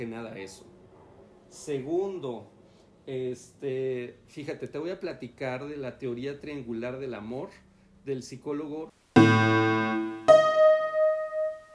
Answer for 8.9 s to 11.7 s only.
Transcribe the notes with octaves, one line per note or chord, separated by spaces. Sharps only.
A2
D#5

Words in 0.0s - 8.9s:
nada eso. Segundo, este, fíjate, te voy a platicar de la teoría triangular del amor del psicólogo